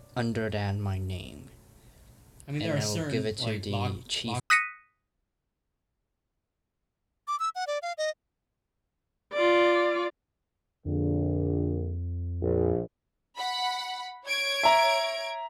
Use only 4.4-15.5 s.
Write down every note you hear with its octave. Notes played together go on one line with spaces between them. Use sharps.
D#6 F#6 A#6 B6 C#7 D#7
D6
E6
F#5
D5
F5
D#5
F4 D5
A#1 F2 D3
A#1
F#5 B5
C#5 G#6 D7
E5 A#5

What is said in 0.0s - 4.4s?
under that, my name. I mean, and there are I will certain give it to like, the lock- chief